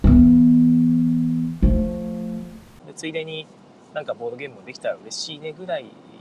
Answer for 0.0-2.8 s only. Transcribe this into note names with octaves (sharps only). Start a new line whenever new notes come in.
E3 B3
F3 A3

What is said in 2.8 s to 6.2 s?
でついでになんかボードゲームもできたら嬉しいねぐらい